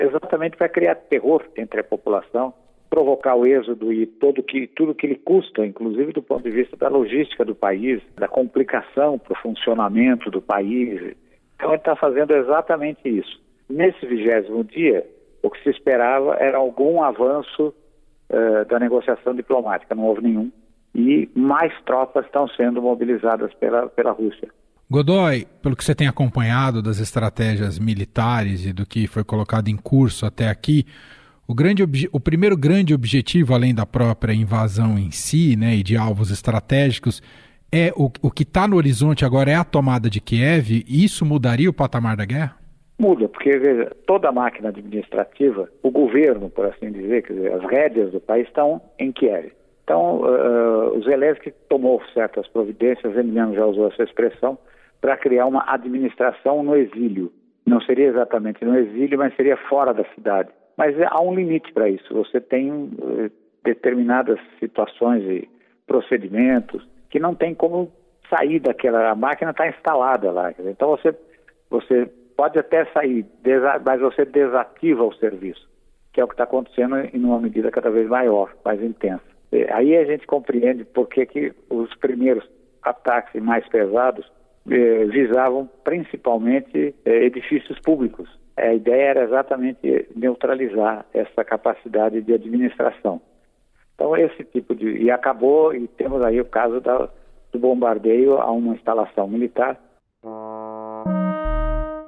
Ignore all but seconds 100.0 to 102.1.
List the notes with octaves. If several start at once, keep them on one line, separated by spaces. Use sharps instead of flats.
A2
F#3 D#4
D#1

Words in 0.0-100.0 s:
Exatamente para criar terror entre a população, provocar o êxodo e todo que, tudo que lhe custa, inclusive do ponto de vista da logística do país, da complicação para o funcionamento do país, então ele está fazendo exatamente isso. Nesse vigésimo dia, o que se esperava era algum avanço uh, da negociação diplomática, não houve nenhum. E mais tropas estão sendo mobilizadas pela, pela Rússia. Godoy, pelo que você tem acompanhado das estratégias militares e do que foi colocado em curso até aqui, o, grande o primeiro grande objetivo, além da própria invasão em si, né, e de alvos estratégicos, é o, o que está no horizonte agora é a tomada de Kiev, e isso mudaria o patamar da guerra? Muda, porque veja, toda a máquina administrativa, o governo, por assim dizer, dizer, as rédeas do país estão em Kiev. Então, uh, o Zelensky tomou certas providências, ele mesmo já usou essa expressão, para criar uma administração no exílio. Não seria exatamente no exílio, mas seria fora da cidade. Mas há um limite para isso. Você tem uh, determinadas situações e procedimentos que não tem como sair daquela. A máquina está instalada lá. Então você, você pode até sair, mas você desativa o serviço, que é o que está acontecendo em uma medida cada vez maior, mais intensa. Aí a gente compreende por que, que os primeiros ataques mais pesados eh, visavam principalmente eh, edifícios públicos. A ideia era exatamente neutralizar essa capacidade de administração. Então, esse tipo de. E acabou, e temos aí o caso da, do bombardeio a uma instalação militar